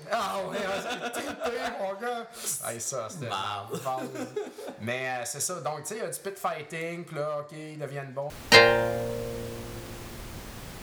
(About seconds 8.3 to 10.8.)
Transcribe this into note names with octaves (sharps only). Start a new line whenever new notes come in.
A#2 F4 C5 G5 A#5